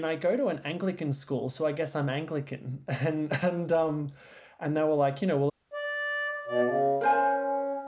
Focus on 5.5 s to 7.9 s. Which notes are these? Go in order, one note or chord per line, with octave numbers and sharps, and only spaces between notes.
D5
B2 D5
C#3
C#4 A#4 C5 G#5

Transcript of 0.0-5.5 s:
I go to an Anglican school, so I guess I'm Anglican, and and um, and they were like, you know, well,